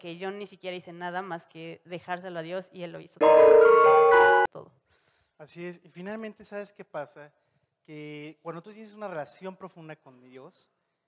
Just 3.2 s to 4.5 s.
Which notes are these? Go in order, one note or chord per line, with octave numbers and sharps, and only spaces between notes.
D#4 A#4 D5 D#5 A#5 C6
A4 A#4 B5
C#6 F6
A#4 C#5 G5
F#4 G#5 A#5 B5 F#6 B6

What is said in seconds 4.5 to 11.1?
todo. Así es. Y finalmente, ¿sabes qué pasa? Que cuando tú tienes una relación profunda con Dios,